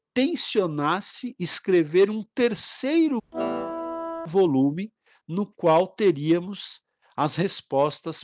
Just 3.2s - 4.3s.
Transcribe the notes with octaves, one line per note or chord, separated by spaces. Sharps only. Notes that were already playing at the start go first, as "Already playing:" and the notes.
A2 E3 G3 B3 E4